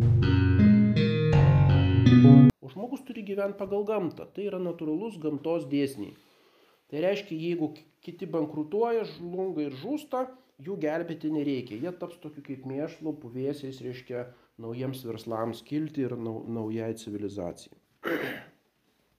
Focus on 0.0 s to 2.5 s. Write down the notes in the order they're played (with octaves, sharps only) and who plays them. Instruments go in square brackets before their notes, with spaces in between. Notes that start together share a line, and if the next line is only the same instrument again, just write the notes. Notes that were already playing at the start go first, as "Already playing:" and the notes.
Already playing: [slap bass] F#1 [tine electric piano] A#2
[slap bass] F#2
G#3
D#3
F#1
F#2
[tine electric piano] A#2
[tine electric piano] B2 [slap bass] B3
[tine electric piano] C#3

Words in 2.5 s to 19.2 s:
O žmogus turi gyventi pagal gamtą. Tai yra natūralus gamtos dėsniai. Tai reiškia, jeigu kiti bankrutuoja, žlunga ir žūsta, jų gelbėti nereikia. Jie taps tokiu kaip mėšlu, puvėsiais, reiškia, naujiems verslams kilti ir nau, naujai civilizacijai.